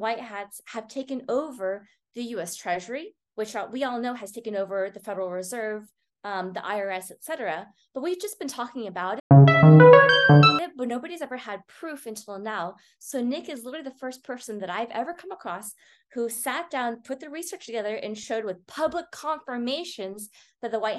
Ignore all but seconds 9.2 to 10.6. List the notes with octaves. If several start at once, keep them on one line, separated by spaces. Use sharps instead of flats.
C#3
E5
D#3
B4
C#5
G6
D3
E6